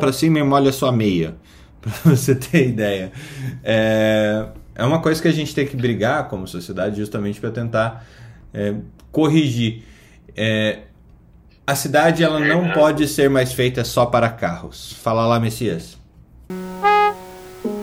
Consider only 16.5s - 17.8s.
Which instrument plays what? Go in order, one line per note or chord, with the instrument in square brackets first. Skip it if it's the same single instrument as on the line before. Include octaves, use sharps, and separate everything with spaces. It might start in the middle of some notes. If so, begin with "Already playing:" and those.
Already playing: [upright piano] F#3
[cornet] G#4
[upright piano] G#3